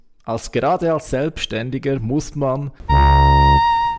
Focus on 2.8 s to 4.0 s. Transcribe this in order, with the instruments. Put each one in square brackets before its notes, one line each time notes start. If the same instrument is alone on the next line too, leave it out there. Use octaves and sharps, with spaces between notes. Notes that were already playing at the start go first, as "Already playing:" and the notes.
[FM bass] C#2 [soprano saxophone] A#5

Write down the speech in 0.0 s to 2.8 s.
als, gerade als Selbstständiger muss man